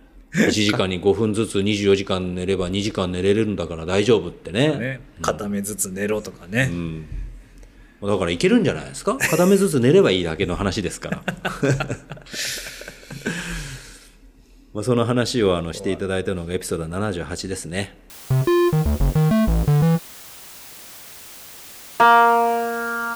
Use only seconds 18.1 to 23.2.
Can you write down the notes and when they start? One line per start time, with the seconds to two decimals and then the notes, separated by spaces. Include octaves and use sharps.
18.30 C3
18.47 F4
18.73 D#3
18.85 D2
19.00 F#1
19.15 D#3
19.31 A3
19.47 A1
19.68 D3
19.82 E3
22.00 A#3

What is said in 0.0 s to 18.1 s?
1時間に5分ずつ24時間寝れば2時間寝れるんだから大丈夫ってね。ね片目ずつ寝ろとかね、うん。だからいけるんじゃないですか？片目ずつ寝ればいいだけの話ですから。まあその話をあのしていただいたのがエピソード78ですね。